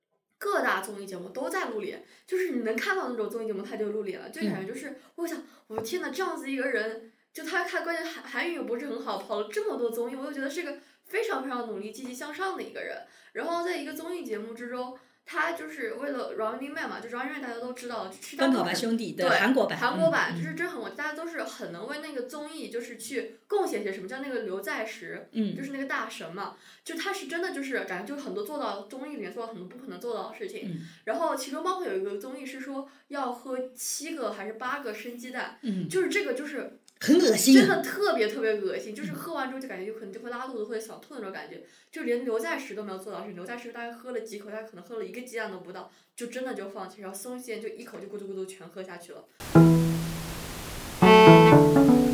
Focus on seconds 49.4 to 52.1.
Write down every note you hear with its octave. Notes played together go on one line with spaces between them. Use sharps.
E3 E4
F#3 A3 F#4
E3 E4
D3 D4
C#4
B3